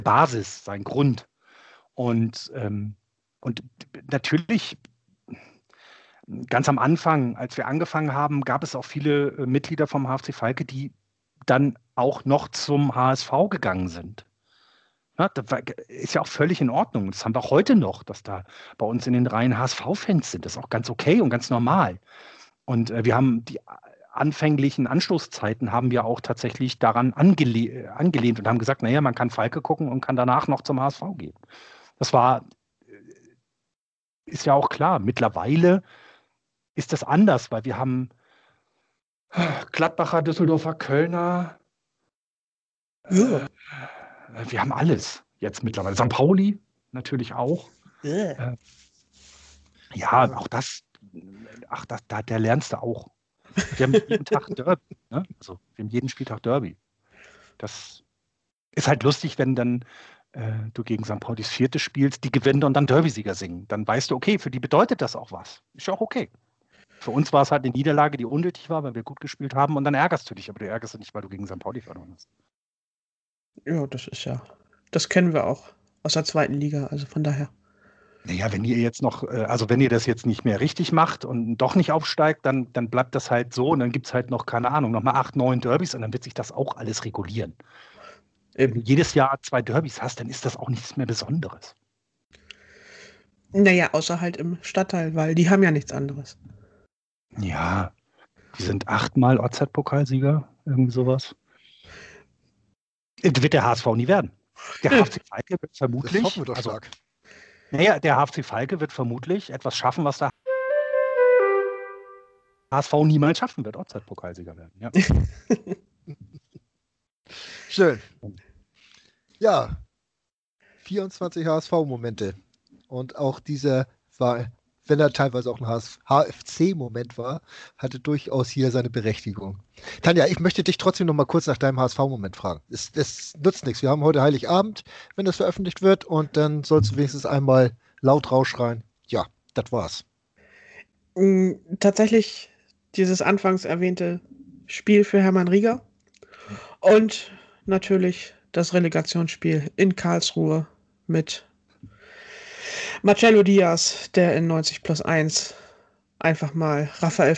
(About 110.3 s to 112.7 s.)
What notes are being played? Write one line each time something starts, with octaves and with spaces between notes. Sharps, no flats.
C5
D5
C5
B4
G4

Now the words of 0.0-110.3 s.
Basis, seinen Grund. Und, ähm, und natürlich ganz am Anfang, als wir angefangen haben, gab es auch viele äh, Mitglieder vom HFC Falke, die dann auch noch zum HSV gegangen sind. Ja, das ist ja auch völlig in Ordnung. Das haben wir auch heute noch, dass da bei uns in den Reihen HSV-Fans sind. Das ist auch ganz okay und ganz normal. Und äh, wir haben die anfänglichen Anschlusszeiten haben wir auch tatsächlich daran angele angelehnt und haben gesagt, naja, man kann Falke gucken und kann danach noch zum HSV gehen. Das war, äh, ist ja auch klar. Mittlerweile ist das anders, weil wir haben Gladbacher, Düsseldorfer, Kölner. Ja. Äh, wir haben alles jetzt mittlerweile. St. Pauli natürlich auch. Ja, äh, ja auch das, ach, das, da, der lernst du auch. Wir haben jeden Tag Derby. Ne? Also, wir haben jeden Spieltag Derby. Das ist halt lustig, wenn dann äh, du gegen St. Paulis Vierte spielst, die gewinnen und dann Derby-Sieger singen. Dann weißt du, okay, für die bedeutet das auch was. Ist ja auch okay. Für uns war es halt eine Niederlage, die unnötig war, weil wir gut gespielt haben und dann ärgerst du dich, aber du ärgerst dich nicht, weil du gegen St. Pauli verloren hast. Ja, das ist ja, das kennen wir auch aus der zweiten Liga, also von daher. Naja, wenn ihr jetzt noch, äh, also wenn ihr das jetzt nicht mehr richtig macht und doch nicht aufsteigt, dann, dann bleibt das halt so und dann gibt es halt noch, keine Ahnung, nochmal acht, neun Derbys und dann wird sich das auch alles regulieren. Wenn du jedes Jahr zwei Derbys hast, dann ist das auch nichts mehr Besonderes. Naja, außer halt im Stadtteil, weil die haben ja nichts anderes. Ja, die sind achtmal OZ-Pokalsieger, irgendwie sowas. Wird der HSV nie werden. Der HFC Falke wird vermutlich. Das hoffen wir doch also, stark. Naja, der HFC Falke wird vermutlich etwas schaffen, was der